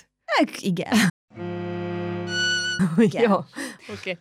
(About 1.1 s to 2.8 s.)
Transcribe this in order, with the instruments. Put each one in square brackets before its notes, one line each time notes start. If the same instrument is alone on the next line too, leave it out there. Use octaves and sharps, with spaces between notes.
[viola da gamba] G#2 F3
[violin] F#6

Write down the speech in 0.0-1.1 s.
Hát, igen.